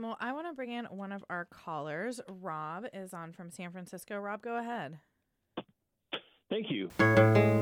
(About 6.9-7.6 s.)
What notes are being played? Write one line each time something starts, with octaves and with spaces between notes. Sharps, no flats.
A2 C#5
A2
G#3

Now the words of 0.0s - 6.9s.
Well, I want to bring in one of our callers. Rob is on from San Francisco. Rob, go ahead. Thank you.